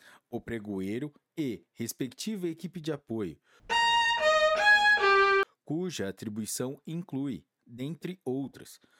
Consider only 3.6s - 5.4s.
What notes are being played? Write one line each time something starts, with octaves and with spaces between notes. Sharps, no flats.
A#5
D#5
G#5
G4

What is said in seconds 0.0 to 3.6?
o pregoeiro e respectiva equipe de apoio,